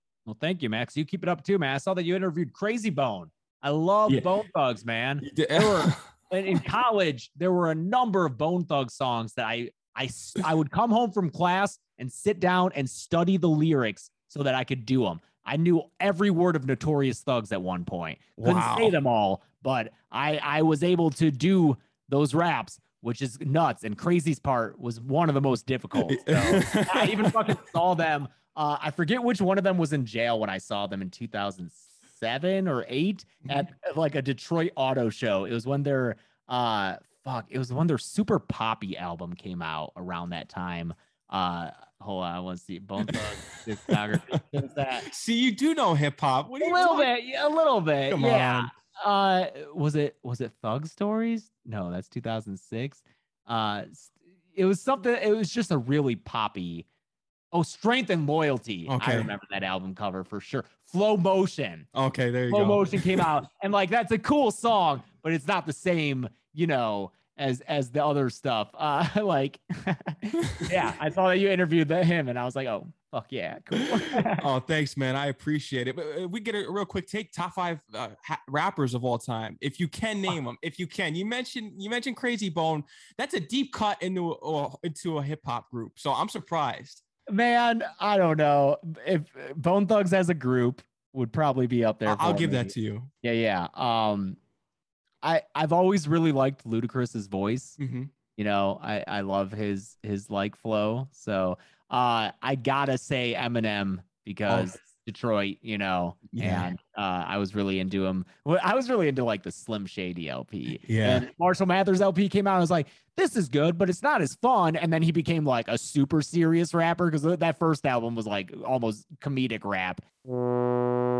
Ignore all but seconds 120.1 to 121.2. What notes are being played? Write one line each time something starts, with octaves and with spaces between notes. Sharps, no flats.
B2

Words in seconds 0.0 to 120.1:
Well, thank you, Max. You keep it up too, man. I saw that you interviewed Krayzie Bone. I love Yeah. Bone Thugs, man. were- in college, there were a number of Bone Thug songs that I, I, I would come home from class and sit down and study the lyrics so that I could do them. I knew every word of Notorious Thugs at one point. Couldn't Wow. say them all, but I I was able to do those raps, which is nuts. And Krayzie's part was one of the most difficult. So I even fucking saw them. Uh, I forget which one of them was in jail when I saw them in 2007 or 8 at at, like a Detroit auto show. It was when their uh fuck, it was when their Super Poppy album came out around that time. Uh hold on, I want to see Bone Thugs discography. What is that? See, you do know hip hop. What A you little talking- bit, yeah, a little bit. Come yeah. on. Uh was it was it Thug Stories? No, that's 2006. Uh it was something it was just a really poppy Oh, Strength and Loyalty. I remember that album cover for sure. Flow Motion. Okay, there you Flow go. Motion came out and like that's a cool song, but it's not the same, you know, as as the other stuff. Uh like yeah, I saw that you interviewed the, him and I was like, "Oh, fuck yeah, cool." oh, thanks, man. I appreciate it. But uh, we get a real quick take top five uh, ha- rappers of all time, if you can name them. If you can, you mentioned you mentioned Krayzie Bone. That's a deep cut into a, into a hip hop group. So I'm surprised. Man, I don't know. If Bone Thugs as a group would probably be up there. I'll give me. that to you. Yeah, yeah. Um I I've always really liked Ludacris's voice. hmm You know, I I love his his like flow. So, uh I got to say Eminem because Detroit, you know. Yeah. and uh, I was really into him. I was really into like the Slim Shady LP. Yeah. And Marshall Mathers LP came out. I was like, this is good, but it's not as fun. And then he became like a super serious rapper because that first album was like almost comedic rap.